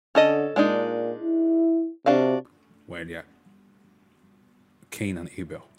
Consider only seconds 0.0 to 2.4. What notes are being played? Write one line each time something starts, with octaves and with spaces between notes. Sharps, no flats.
D3 C#4 A4 D#5
A#2 G#3 D4 D#4
E4
C3 D4 F#4 F5